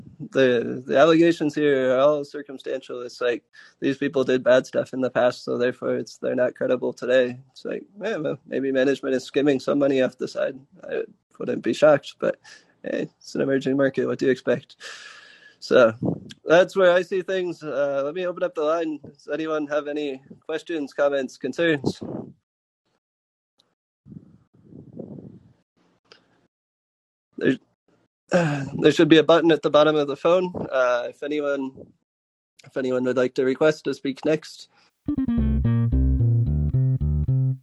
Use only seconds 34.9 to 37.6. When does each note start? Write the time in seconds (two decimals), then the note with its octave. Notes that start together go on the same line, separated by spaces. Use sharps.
35.08 D4
35.18 C4
35.28 A#3
35.37 C2 A3
35.64 A#2 A#3
35.92 C2 C4
36.19 A#2
36.46 D2
36.74 C3
37.01 D2
37.28 C3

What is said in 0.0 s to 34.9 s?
the the allegations here are all circumstantial. It's like these people did bad stuff in the past, so therefore it's they're not credible today. It's like yeah, well, maybe management is skimming some money off the side. I wouldn't be shocked, but hey, it's an emerging market. What do you expect? So that's where I see things. Uh, let me open up the line. Does anyone have any questions, comments, concerns? There's there should be a button at the bottom of the phone. Uh, if anyone, if anyone would like to request to speak next,